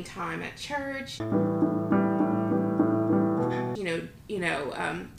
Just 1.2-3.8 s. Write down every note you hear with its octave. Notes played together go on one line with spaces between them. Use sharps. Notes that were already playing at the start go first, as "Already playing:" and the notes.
Already playing: A2
E3 G3
A2
E3 G3
A2
E3 G3
A2
E3 G3
B2